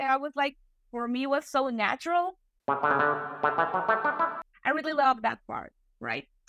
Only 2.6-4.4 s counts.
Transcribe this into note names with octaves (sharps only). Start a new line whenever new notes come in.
C#3
D3
C#3
D3
D3
E3
F#3
A3
D4
E4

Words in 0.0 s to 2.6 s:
And I was like, for me was so natural.